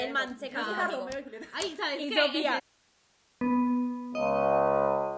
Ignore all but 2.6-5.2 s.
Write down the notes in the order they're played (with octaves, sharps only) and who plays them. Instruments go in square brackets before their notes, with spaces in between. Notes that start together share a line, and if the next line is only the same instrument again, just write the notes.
[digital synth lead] B3
[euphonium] C#2 [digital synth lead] D#5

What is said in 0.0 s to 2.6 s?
ya el man se "Yo casó soy a conmigo". Romeo y Julieta. Ay, ¿sabes Y qué? Sofía,